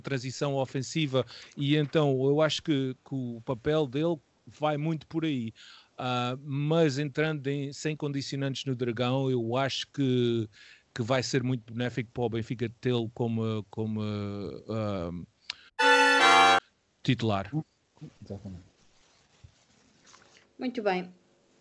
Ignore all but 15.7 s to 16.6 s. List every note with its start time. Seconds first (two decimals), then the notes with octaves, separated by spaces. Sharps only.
15.80 C#4 B4 A5
16.20 F#2 F4 A4 C#5 G5